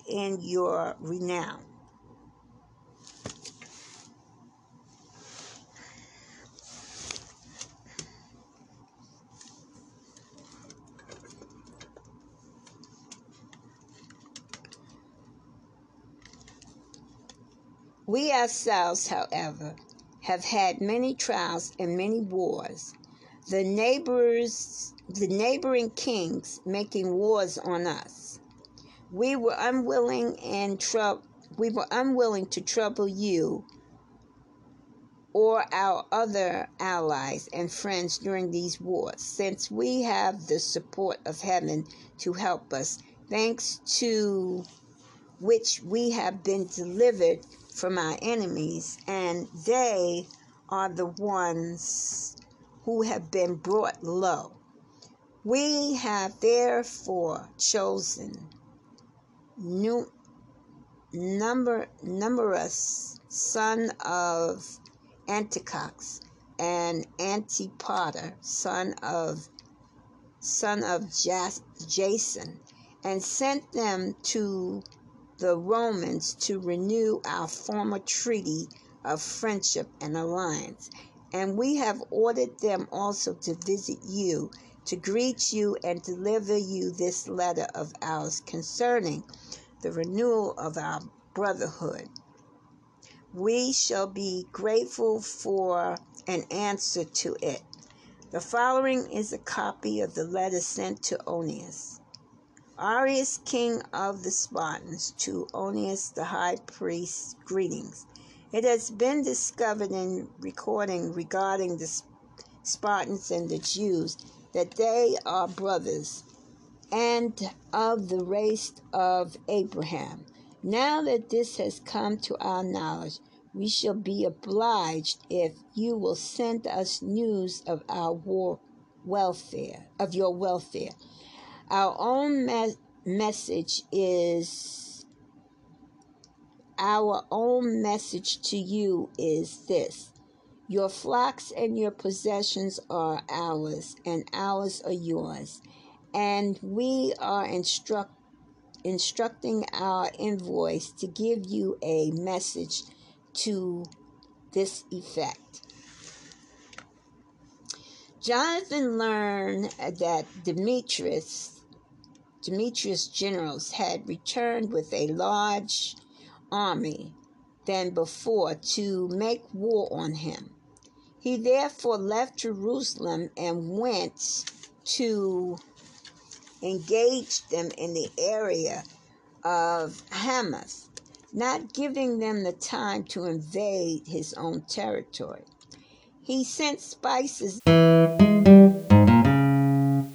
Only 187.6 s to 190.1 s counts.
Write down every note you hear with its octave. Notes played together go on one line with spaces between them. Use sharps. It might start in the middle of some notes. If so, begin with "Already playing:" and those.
E3
G#3
G3
G#2
A#2
C#3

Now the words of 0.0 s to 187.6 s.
in your renown. We ourselves, however, have had many trials and many wars. The neighbors, the neighboring kings making wars on us. We were unwilling and trou- we were unwilling to trouble you or our other allies and friends during these wars, since we have the support of heaven to help us, thanks to which we have been delivered from our enemies, and they are the ones who have been brought low. We have therefore chosen new, number, numerous son of Antiochus and Antipater, son of son of Jason, and sent them to the Romans to renew our former treaty of friendship and alliance. And we have ordered them also to visit you, to greet you, and deliver you this letter of ours concerning the renewal of our brotherhood. We shall be grateful for an answer to it. The following is a copy of the letter sent to Onias. Arius, king of the Spartans, to Onias the high priest, greetings. It has been discovered in recording regarding the Spartans and the Jews that they are brothers and of the race of Abraham. Now that this has come to our knowledge, we shall be obliged if you will send us news of our war welfare, of your welfare. Our own me- message is our own message to you is this. Your flocks and your possessions are ours, and ours are yours. And we are instruct, instructing our envoys to give you a message to this effect. Jonathan learned that Demetrius, Demetrius' generals had returned with a large army than before to make war on him. He therefore left Jerusalem and went to engage them in the area of Hamath not giving them the time to invade his own territory. He sent spices